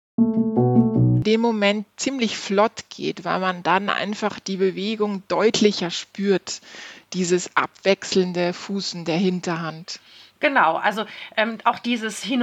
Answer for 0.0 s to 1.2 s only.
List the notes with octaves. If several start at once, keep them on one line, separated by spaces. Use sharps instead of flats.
A3
A3
B2
A3
B1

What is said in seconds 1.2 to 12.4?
dem Moment ziemlich flott geht, weil man dann einfach die Bewegung deutlicher spürt, dieses abwechselnde Fußen der Hinterhand. Genau, also ähm, auch dieses Hin-